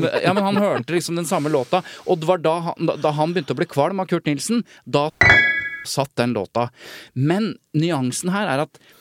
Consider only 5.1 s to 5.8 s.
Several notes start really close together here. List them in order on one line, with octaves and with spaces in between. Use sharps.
B6 C#7 G#6